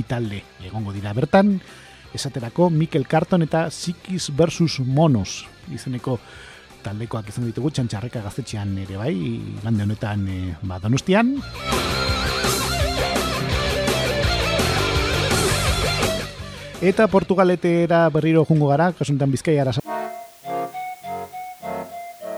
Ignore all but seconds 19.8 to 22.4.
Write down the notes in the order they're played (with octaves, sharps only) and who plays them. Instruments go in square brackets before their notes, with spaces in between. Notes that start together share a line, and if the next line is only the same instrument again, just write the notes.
[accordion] D#3 A3 D#4 F#4 [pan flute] F5
[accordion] C#3 F3 A#3 [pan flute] F5
[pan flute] F#5
[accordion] F#2 C#3 F#3 [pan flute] F5
[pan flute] F#5
[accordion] F2 D#3 F#3 A3 [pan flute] F5
[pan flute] F5
[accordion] A2 F#3 A3 [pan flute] D#5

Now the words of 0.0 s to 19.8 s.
talde egongo dira bertan, esaterako Mikel Carton eta Sikis versus Monos izeneko taldekoak izan ditugu txantxarreka gaztetxean ere bai, gande honetan e, ba, donostian. Eta Portugaletera berriro jungo gara, kasuntan bizkaiara